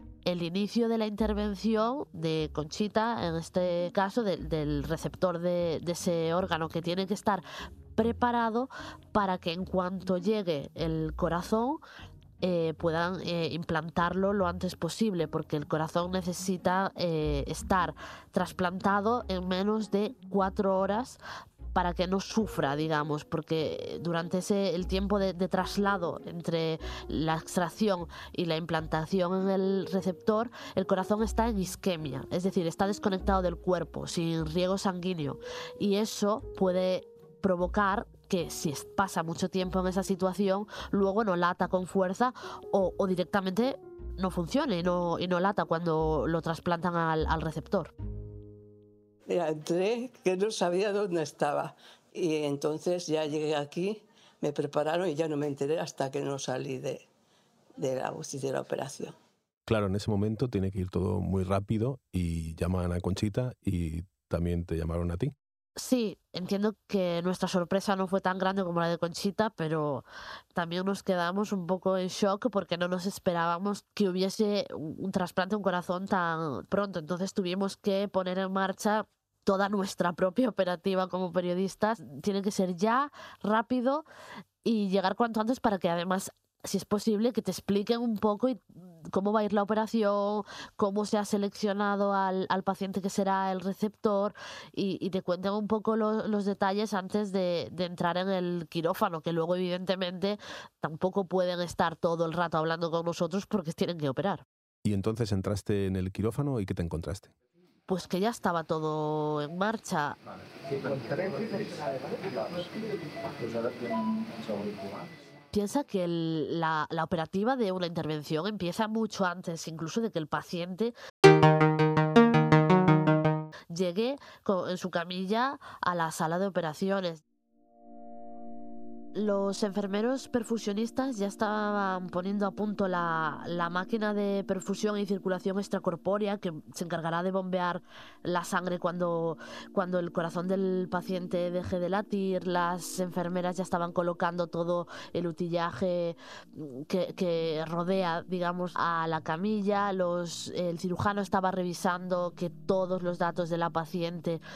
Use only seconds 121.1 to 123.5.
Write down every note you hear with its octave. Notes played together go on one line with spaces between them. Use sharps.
D#3 G4
D#3
D#3
D#3
D#3
A#3
D#3
D#3
F#3
D#3
D#3
D#3